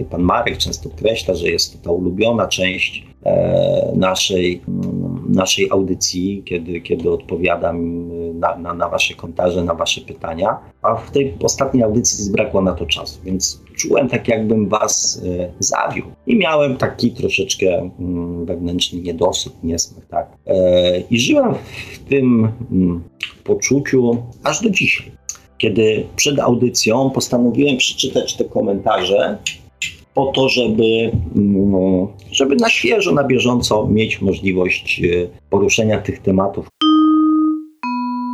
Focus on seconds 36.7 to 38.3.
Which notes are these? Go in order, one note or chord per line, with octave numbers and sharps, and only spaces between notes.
D#4
B3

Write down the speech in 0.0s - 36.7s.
pan Marek często podkreśla, że jest to ta ulubiona część e, naszej, mm, naszej audycji, kiedy, kiedy odpowiadam na, na, na wasze komentarze, na wasze pytania, a w tej ostatniej audycji zbrakło na to czasu, więc czułem tak jakbym was e, zawiódł. I miałem taki troszeczkę mm, wewnętrzny niedosyt, niesmak, tak. E, I żyłem w tym mm, poczuciu aż do dzisiaj kiedy przed audycją postanowiłem przeczytać te komentarze po to, żeby, mm, żeby na świeżo, na bieżąco mieć możliwość e, poruszenia tych tematów,